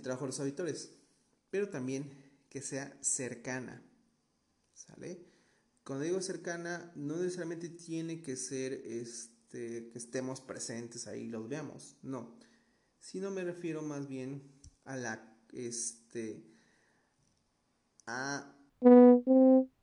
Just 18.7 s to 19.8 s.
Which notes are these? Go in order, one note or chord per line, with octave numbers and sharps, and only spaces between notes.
B3
C4